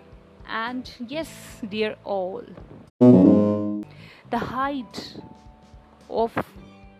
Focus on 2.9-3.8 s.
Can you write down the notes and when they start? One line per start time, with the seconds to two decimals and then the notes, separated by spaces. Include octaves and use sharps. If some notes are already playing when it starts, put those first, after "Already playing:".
3.01 B2
3.12 F#2
3.24 G#2